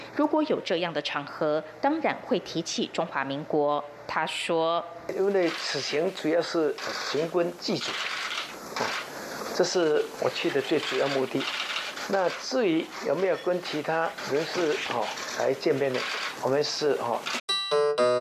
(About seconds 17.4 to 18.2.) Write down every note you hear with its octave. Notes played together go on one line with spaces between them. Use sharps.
G4
D3
B2